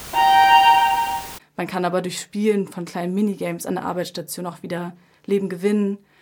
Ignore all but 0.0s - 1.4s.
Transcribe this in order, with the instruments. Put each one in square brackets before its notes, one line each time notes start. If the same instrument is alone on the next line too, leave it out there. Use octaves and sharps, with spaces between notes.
[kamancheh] G5 A#5